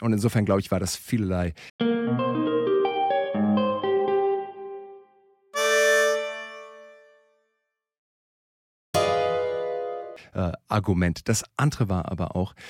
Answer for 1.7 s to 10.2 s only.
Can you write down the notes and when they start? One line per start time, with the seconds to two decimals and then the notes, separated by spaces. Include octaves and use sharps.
1.81 A#3
2.07 B2
2.19 C5
2.35 D#4
2.47 A#4
2.67 G4
2.85 G5
3.10 C#5
3.34 G#2
3.57 C5
3.84 G4
4.08 G4
5.56 A3 D5
8.94 F4 G#4 B4 D5 D#5 F5